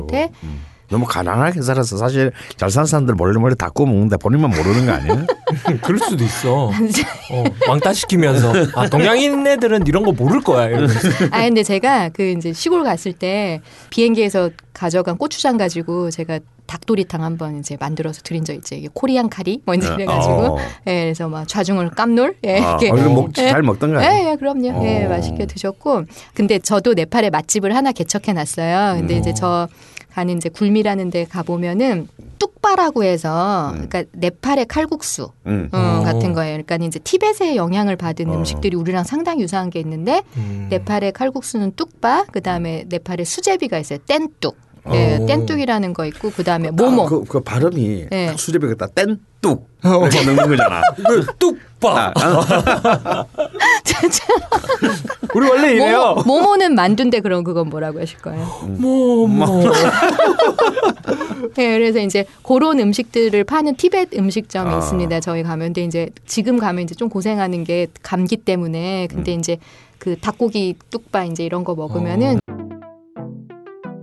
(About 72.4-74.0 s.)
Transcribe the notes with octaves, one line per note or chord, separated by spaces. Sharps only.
G2 D3 A3 F4
E4
E4
E4
C3 E3 A3
F4
G4
E3 G3 B3 B4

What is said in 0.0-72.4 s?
형태. 음. 너무 가난하게 살아서 사실 잘 사는 사람들 몰래 몰래 다 구워 먹는데 본인만 모르는 거 아니에요? 그럴 수도 있어. 어, 왕따 시키면서 아 동양인 애들은 이런 거 모를 거야. 아 근데 제가 그 이제 시골 갔을 때 비행기에서 가져간 고추장 가지고 제가 닭도리탕 한번 이제 만들어서 드린 적 있죠. 이게 코리안 카리 뭐 이제 어. 그래가지고 예, 그래서 막 좌중을 깜놀 예, 아, 이렇게 얼른 먹, 예. 잘 먹던가요? 예, 예, 그럼요. 예, 어. 맛있게 드셨고. 근데 저도 네팔에 맛집을 하나 개척해 놨어요. 근데 음. 이제 저 가는 이제 굴미라는 데 가보면은 뚝바라고 해서 그러니까 네팔의 칼국수 음. 어, 어. 같은 거예요. 그러니까 이제 티벳의 영향을 받은 어. 음식들이 우리랑 상당히 유사한 게 있는데 음. 네팔의 칼국수는 뚝바, 그 다음에 네팔의 수제비가 있어요. 뗀뚝. 예, 오. 뗀뚝이라는 거 있고 그 다음에 모모. 아, 그, 그 발음이 네. 딱 수제비가 딱 뗀뚝 이렇게 넣는 거잖아. 그 뚝밥. 아, 아, 우리 원래 이래요. 모모, 모모 는 만두인데 그럼 그건 뭐라고 하실 거예요? 뭐 뭐. 네, 그래서 이제 그런 음식들을 파는 티벳 음식점이 아. 있습니다. 저희 가면 근데 이제 지금 가면 이제 좀 고생하는 게 감기 때문에 음. 근데 이제 그 닭고기 뚝바 이제 이런 거 먹으면은 어.